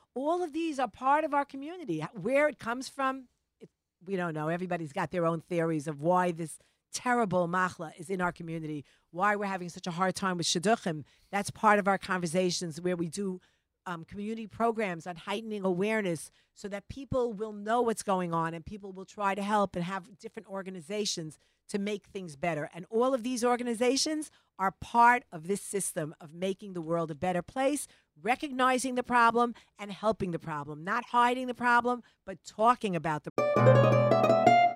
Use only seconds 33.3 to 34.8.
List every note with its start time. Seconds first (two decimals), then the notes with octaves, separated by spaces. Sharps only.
33.38 D5
33.56 B2 G#3 D5
33.66 C5
33.75 C#5
33.83 D#5
33.92 D5
34.11 E5
34.23 D#5
34.29 E5
34.47 F5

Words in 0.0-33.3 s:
All of these are part of our community. Where it comes from, it, we don't know. Everybody's got their own theories of why this terrible machla is in our community, why we're having such a hard time with shidduchim. That's part of our conversations where we do um, community programs on heightening awareness so that people will know what's going on and people will try to help and have different organizations to make things better. And all of these organizations are part of this system of making the world a better place, recognizing the problem and helping the problem, not hiding the problem, but talking about the